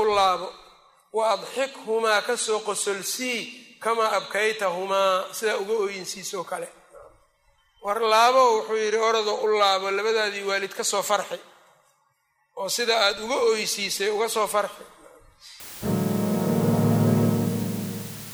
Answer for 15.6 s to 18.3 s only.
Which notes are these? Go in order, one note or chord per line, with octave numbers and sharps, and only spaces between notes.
A2 D3 E3 F#3 G#3 A#3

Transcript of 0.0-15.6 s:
u laabo wa adxikhumaa ka soo qosolsii kamaa abkaytahumaa sidaa uga ooyinsiisoo kale war laabo wuxuu yidhi oradoo u laabo labadaadii waalid ka soo farxi oo sida aad uga ooysiisay uga soo farxi